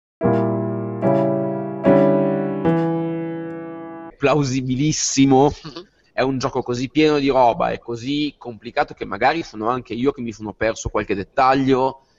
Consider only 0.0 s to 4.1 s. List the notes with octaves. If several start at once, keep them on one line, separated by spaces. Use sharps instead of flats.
A#2 G3 A#3 E4
C#3 G3 C#4 E4
D3 G3 C#4 E4
E3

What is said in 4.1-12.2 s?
plausibilissimo. È un gioco così pieno di roba e così complicato che magari sono anche io che mi sono perso qualche dettaglio